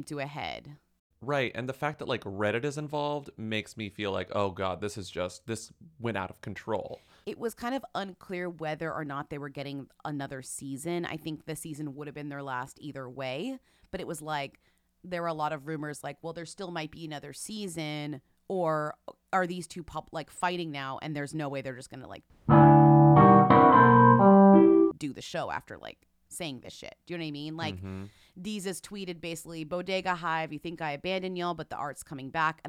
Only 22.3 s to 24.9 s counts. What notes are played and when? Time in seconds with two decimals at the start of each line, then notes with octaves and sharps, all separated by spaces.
22.49 D2 A2 B3 D4 E4 G#5
23.16 B2 D#3 E3 G3 F#4
23.50 C4 D4 E4 F#4 A#4 B4
23.71 B1 F2 A#3 A4 C5 B5
24.19 G3
24.54 E4 G4